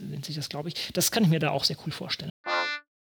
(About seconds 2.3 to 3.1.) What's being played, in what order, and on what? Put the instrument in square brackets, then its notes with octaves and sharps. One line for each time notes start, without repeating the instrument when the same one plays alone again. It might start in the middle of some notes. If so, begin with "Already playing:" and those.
[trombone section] F2 [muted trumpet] D4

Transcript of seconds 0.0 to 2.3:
sich das, glaube ich. Das kann ich mir da auch sehr cool vorstellen.